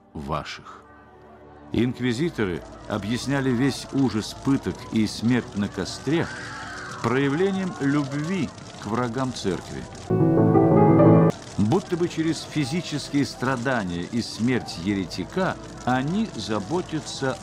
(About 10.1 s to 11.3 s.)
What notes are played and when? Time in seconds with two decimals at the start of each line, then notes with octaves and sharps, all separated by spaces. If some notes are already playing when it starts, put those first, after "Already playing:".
Already playing: A2 E3 F#4
10.20 E3
10.37 A2
10.54 E3 G4
10.71 A2
10.77 G#4
10.88 E3
10.99 D5
11.05 A2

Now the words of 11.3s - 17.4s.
Будто бы через физические страдания и смерть еретика они заботятся